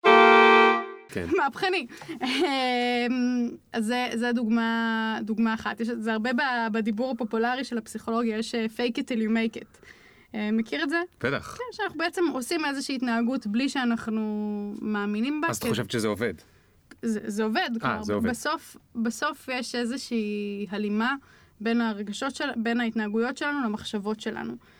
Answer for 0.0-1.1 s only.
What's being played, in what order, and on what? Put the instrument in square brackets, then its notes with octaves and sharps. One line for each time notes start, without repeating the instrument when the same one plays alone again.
[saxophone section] A#3 F4 G4 A4